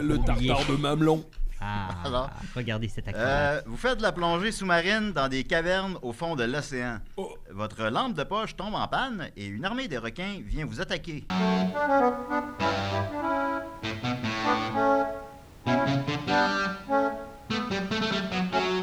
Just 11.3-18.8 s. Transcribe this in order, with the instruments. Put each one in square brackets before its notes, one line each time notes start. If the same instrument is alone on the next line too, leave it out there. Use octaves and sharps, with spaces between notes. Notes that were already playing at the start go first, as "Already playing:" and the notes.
Already playing: [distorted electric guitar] F#2
[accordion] A3
D4
C#4
B3
B3 D4
[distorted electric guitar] G2 [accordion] C#4 E4
[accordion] E4 G4
D4
C#4 E4
[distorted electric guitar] A2
B2
A2
[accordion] B3 D4
A3 C#4
[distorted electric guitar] B2 [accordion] C#4 E4
[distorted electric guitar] C#3
D3
[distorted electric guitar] G3 [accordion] B3 D4
[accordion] A3 C#4
[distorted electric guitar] A3 [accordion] B3
[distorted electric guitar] G3
A3
A3
[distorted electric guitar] G3 [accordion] A3
[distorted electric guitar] F#3 [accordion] B3
[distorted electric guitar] F#3 [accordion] A3 C#4